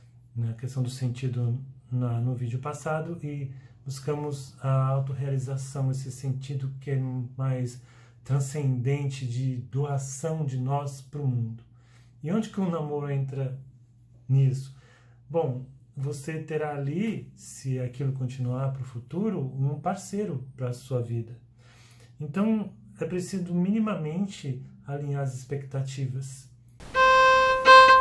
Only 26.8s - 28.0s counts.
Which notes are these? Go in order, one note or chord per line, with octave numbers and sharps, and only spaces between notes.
C5
C5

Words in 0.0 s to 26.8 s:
na questão do sentido na, no vídeo passado, e buscamos a autorrealização, esse sentido que é mais transcendente de doação de nós para o mundo. E onde que o namoro entra nisso? Bom, você terá ali, se aquilo continuar para o futuro, um parceiro para a sua vida. Então, é preciso minimamente alinhar as expectativas.